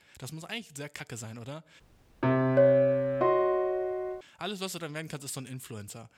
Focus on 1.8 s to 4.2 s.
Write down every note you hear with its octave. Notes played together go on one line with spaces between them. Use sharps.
C3
C#5
F#4 D#5 C6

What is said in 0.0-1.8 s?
Das muss eigentlich sehr kacke sein, oder?